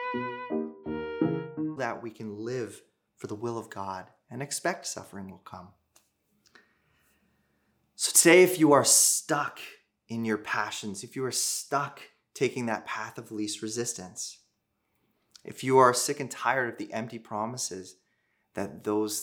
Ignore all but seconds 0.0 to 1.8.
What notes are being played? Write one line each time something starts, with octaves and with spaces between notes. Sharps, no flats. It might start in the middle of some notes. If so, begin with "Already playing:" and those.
Already playing: B4
B2
A#3 D#4 G4
D#2 A#4
C#3 E3
D#3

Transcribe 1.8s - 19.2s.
that we can live for the will of God and expect suffering will come. So, today, if you are stuck in your passions, if you are stuck taking that path of least resistance, if you are sick and tired of the empty promises that those